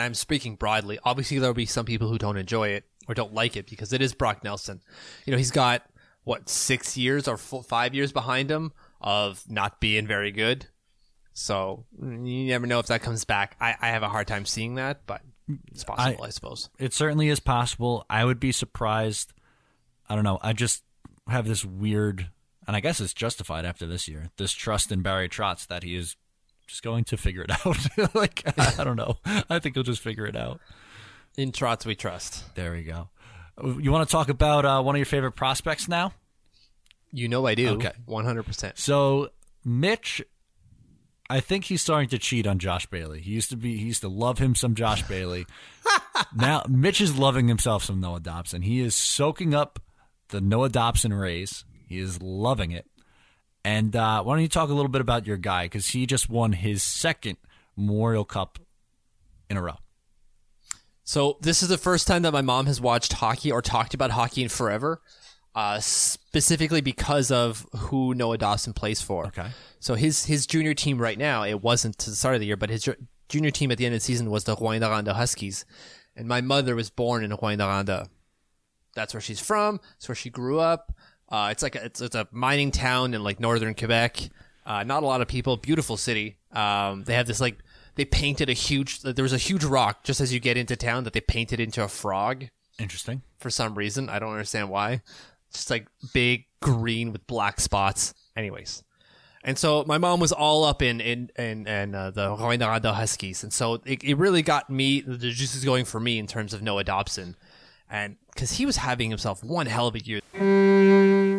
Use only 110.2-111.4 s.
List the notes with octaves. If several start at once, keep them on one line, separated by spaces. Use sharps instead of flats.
G3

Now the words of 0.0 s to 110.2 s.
I'm speaking broadly. Obviously, there'll be some people who don't enjoy it or don't like it because it is Brock Nelson. You know, he's got, what, six years or full, five years behind him of not being very good. So mm, you never know if that comes back. I, I have a hard time seeing that, but it's possible, I, suppose. It certainly is possible. I would be surprised. I don't know. I just have this weird, and I guess it's justified after this year, this trust in Barry Trotz that he is just going to figure it out. like, I don't know. I think he'll just figure it out. In Trotz we trust. There we go. You want to talk about uh, one of your favorite prospects now? You know I do. Okay. 100%. So Mitch, I think he's starting to cheat on Josh Bailey. He used to be, he used to love him some Josh Bailey. now Mitch is loving himself some Noah Dobson. He is soaking up the Noah Dobson rays. He is loving it. And uh, why don't you talk a little bit about your guy because he just won his second Memorial Cup in a row. So this is the first time that my mom has watched hockey or talked about hockey in forever, uh, specifically because of who Noah Dobson plays for. Okay. So his his junior team right now, it wasn't to the start of the year, but his junior team at the end of the season was the Rouyn-Noranda Huskies, and my mother was born in Rouyn-Noranda. That's where she's from. That's where she grew up. Uh, it's like a, it's it's a mining town in like northern Quebec. Uh, not a lot of people. Beautiful city. Um, they have this like they painted a huge. There was a huge rock just as you get into town that they painted into a frog Interesting. for some reason. I don't understand why. Just like big green with black spots. Anyways. And so my mom was all up in in in, in uh, the Rouyn-Noranda Huskies, and so it, it really got me the juices going for me in terms of Noah Dobson, and because he was having himself one hell of a year